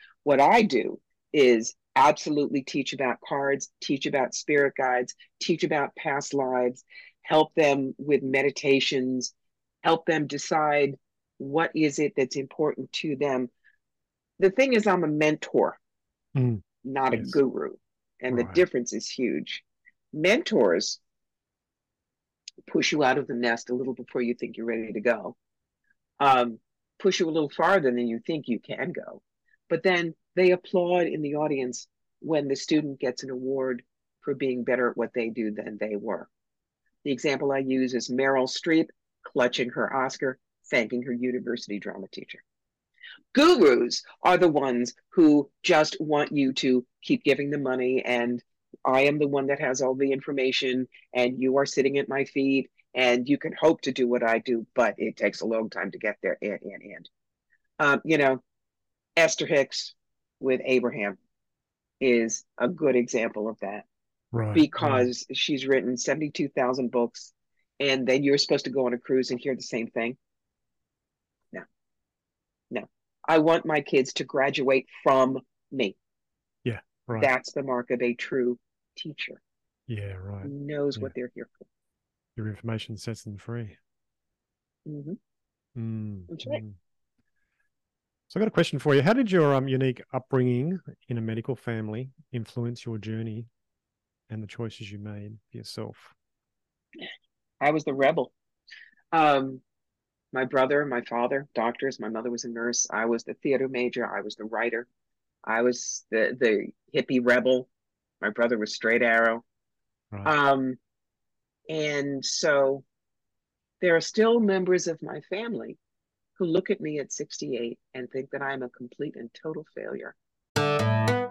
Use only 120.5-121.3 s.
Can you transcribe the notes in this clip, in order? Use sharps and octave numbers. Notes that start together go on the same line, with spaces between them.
D3
A2
B3